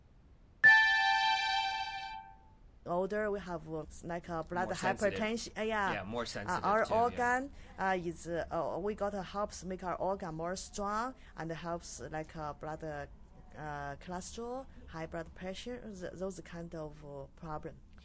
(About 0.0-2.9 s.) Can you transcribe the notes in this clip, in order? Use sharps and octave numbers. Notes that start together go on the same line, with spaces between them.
G5 A5 A6